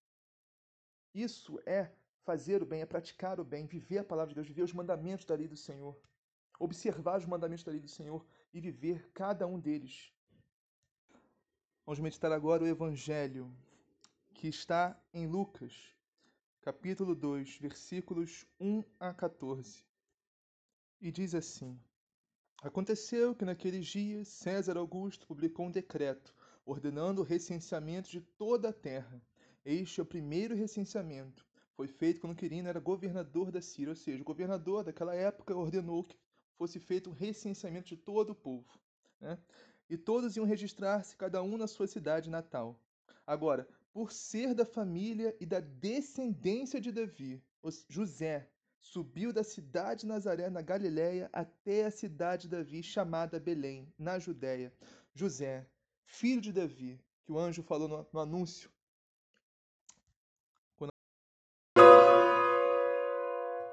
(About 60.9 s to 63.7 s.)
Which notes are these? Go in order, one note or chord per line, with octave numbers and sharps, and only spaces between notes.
F4 B4 C#5 D#6